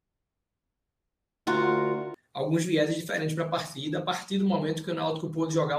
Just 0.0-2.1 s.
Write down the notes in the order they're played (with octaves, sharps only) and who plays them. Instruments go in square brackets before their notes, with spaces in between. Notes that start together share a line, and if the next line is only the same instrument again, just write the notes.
[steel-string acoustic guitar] D2 F4 F#4 A#4 A#5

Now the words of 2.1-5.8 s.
alguns vieses diferentes para a partida, a partir do momento que o Náutico pôde jogar